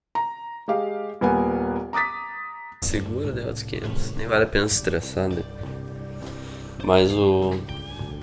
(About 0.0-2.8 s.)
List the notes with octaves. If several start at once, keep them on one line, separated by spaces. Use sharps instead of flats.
A#5
G#3 G4 F5
D#1 A#3 B3 A#4 F#5 G#5
A#5 D6 D#6 A6 B6